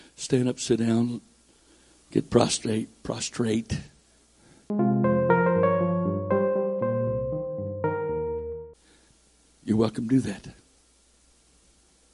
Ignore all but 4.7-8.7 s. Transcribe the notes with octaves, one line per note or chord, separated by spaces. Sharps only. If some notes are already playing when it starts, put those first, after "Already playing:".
Already playing: G#3
C3 F4
F2 C5
F3 A#4
C5
G2
C#5
F3
G2
G3 C5
G3
A#2 C5
C2
D#3
G2
D#3 A#4
D#2